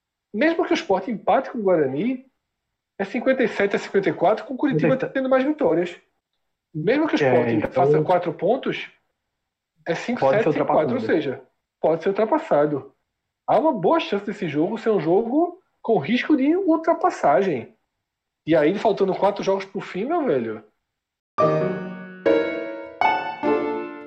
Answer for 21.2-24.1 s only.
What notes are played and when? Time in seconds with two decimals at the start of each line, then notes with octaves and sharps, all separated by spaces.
21.38 D#3 D#5 D6
21.61 F#3
22.26 D#4 E4 A#4 B4 C#5
23.01 F#5 A5
23.43 D4 F4 A4